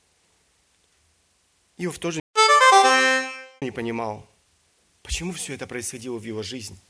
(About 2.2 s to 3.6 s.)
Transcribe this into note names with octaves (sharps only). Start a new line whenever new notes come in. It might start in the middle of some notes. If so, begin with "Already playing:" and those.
A4
D5
C5
G4
C4